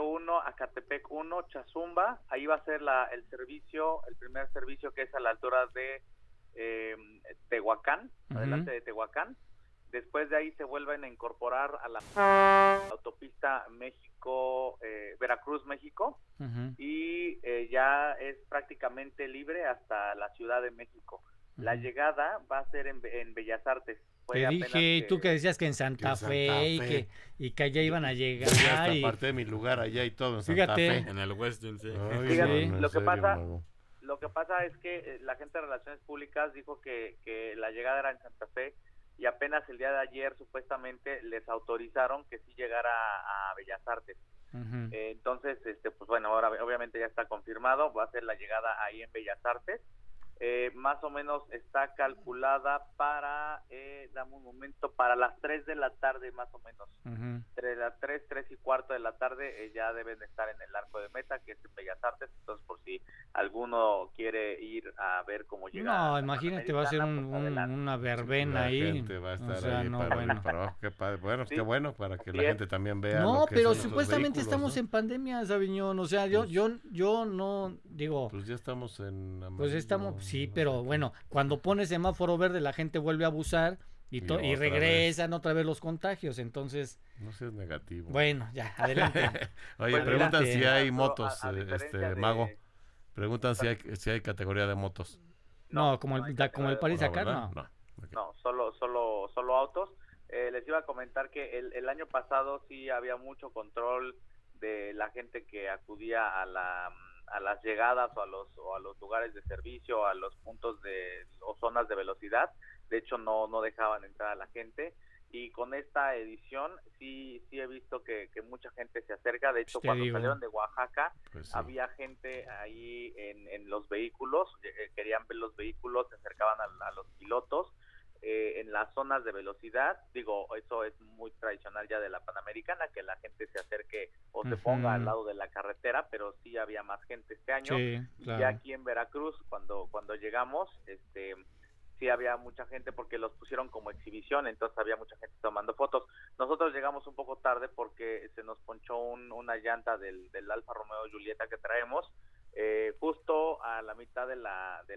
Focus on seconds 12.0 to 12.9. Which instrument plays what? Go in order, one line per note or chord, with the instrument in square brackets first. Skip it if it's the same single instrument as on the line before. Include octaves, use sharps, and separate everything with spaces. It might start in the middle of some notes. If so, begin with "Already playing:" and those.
[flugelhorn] G3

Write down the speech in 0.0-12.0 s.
1, Acatepec 1, Chazumba, ahí va a ser la, el servicio, el primer servicio que es a la altura de eh, Tehuacán, adelante de Tehuacán. Después de ahí se vuelven a incorporar a la